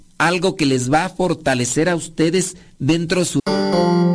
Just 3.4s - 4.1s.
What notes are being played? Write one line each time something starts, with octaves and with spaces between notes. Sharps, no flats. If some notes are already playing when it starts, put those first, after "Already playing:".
D3 G3
F3